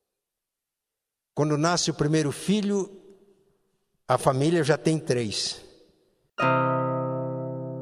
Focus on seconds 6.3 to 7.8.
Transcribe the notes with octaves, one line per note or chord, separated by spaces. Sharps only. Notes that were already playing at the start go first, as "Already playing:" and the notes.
C3 E3 D#5 F6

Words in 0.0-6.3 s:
Quando nasce o primeiro filho, a família já tem três.